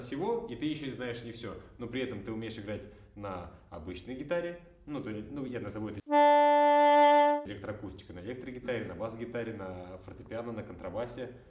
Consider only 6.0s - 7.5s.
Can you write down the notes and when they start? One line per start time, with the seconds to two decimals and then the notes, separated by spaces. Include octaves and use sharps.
6.09 D4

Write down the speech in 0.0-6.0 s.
всего, и ты еще знаешь не все. Но при этом ты умеешь играть на обычной гитаре, ну, то, есть, ну я назову это